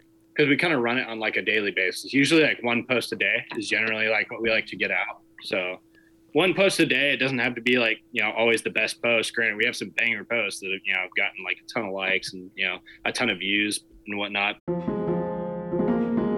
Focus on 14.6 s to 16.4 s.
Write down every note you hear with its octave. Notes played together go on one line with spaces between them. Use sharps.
F3
G#3
F3
F3
G#3
A#3
G#3